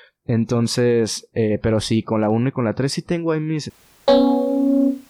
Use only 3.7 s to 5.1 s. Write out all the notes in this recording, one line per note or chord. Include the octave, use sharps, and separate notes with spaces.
B3 C#4